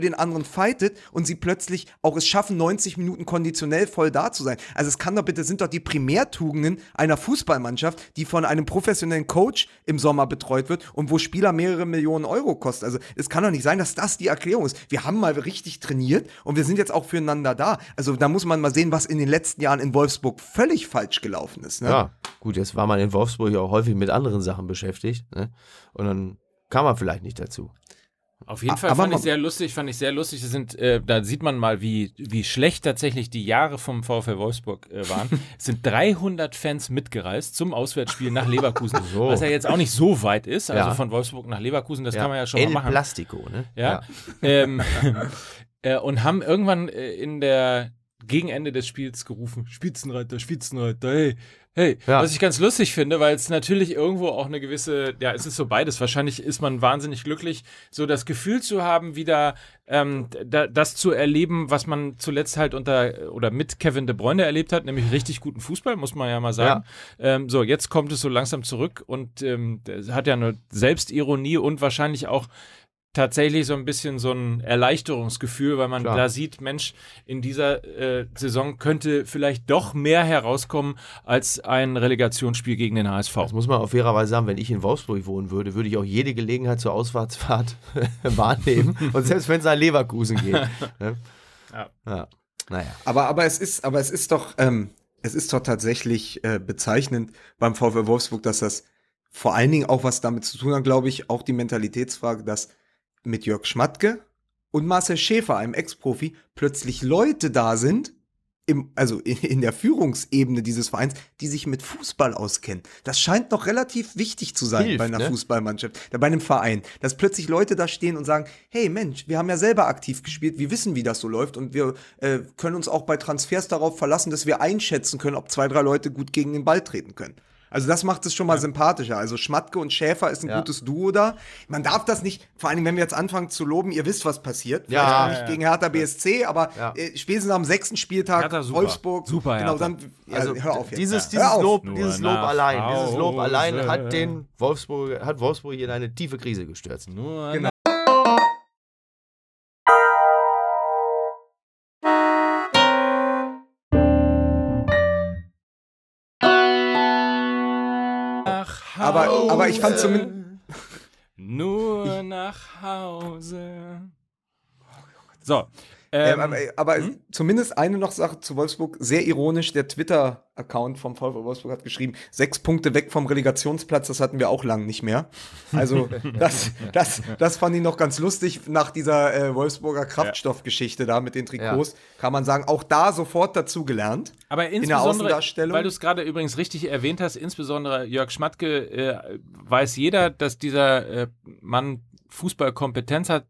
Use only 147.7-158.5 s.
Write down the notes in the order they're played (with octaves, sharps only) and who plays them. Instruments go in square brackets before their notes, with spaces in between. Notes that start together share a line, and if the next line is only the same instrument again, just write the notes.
[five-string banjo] E4
C4
A#3
A#5
[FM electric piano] A#4 D#5 F5 G5 A#5 B5
[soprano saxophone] D#4 [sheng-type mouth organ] F#4 G#4 E5
[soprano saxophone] C4 [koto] A#4 D#5 [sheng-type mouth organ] B4 [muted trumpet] C#5
[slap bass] D#2 A#2 F#3 [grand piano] C4 D4
[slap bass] D1 A#2
[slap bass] F2 [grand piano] D5 A#6
[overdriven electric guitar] B3 [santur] F#4 E5 F#5
[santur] A5